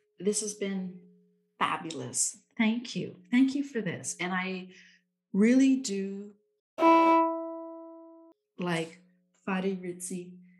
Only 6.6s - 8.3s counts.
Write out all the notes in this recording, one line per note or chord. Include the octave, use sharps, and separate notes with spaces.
E4